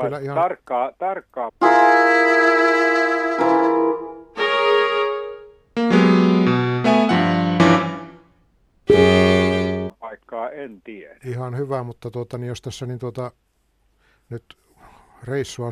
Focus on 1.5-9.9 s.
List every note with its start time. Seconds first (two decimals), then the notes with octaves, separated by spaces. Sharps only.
1.61 E4 F4 G#4 A#4
3.38 E3 F4 A#4
4.37 G#4 A#4 C#5
5.77 A#3
5.90 F#3 G#3 B3 G4
6.46 B2
6.84 A3 B3 E5 G#5
7.09 G2 F3 F#5
7.60 G2 E3 F3 C#4 G#5 D6
8.90 F#2 G4 G#4